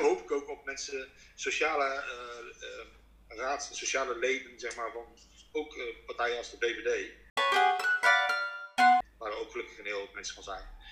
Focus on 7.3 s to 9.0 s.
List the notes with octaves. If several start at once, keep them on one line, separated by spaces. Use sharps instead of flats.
B4 C#5 A5
G4 G#4 F#5
E6 F#6
D5 F5 F#5 B5
F6
B3 F#5 C6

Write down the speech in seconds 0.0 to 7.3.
hoop ik ook op mensen, sociale raad, sociale leden, zeg maar, van ook uh, partijen als de BVD,